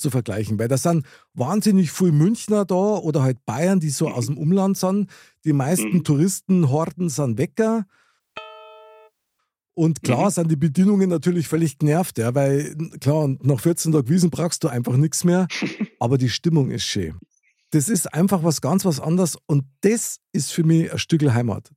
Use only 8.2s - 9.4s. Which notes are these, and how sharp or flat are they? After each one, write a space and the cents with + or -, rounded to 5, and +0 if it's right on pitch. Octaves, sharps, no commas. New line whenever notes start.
A4 +0 D#5 +40